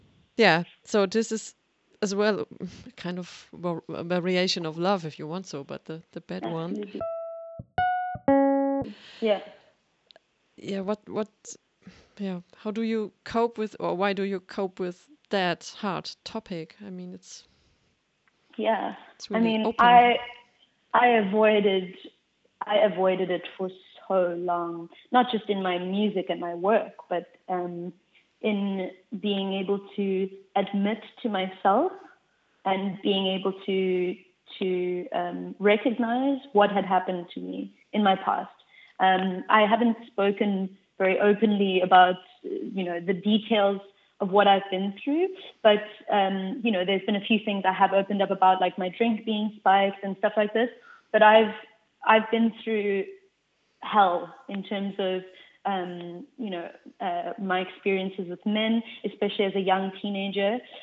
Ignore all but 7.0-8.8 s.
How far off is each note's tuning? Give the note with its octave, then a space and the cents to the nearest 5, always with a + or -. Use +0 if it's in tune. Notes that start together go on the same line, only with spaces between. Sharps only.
E5 +10
F#5 -25
C#4 -15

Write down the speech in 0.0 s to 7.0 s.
yeah so this is as well kind of a variation of love if you want so but the the bad Absolutely.